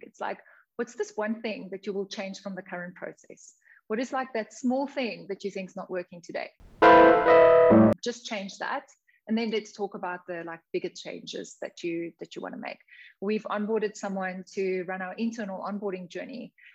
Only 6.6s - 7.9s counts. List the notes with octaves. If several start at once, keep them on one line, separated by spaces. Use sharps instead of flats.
E4 A4 B4 C5 E5 F5
B4 D#5 E5
A2 G3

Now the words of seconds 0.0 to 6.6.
It's like, what's this one thing that you will change from the current process? What is like that small thing that you think is not working today?